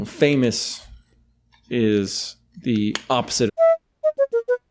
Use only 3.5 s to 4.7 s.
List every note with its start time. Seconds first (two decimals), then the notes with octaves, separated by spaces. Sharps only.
3.58 E5
4.04 D#5
4.18 C#5
4.33 A#4
4.48 B4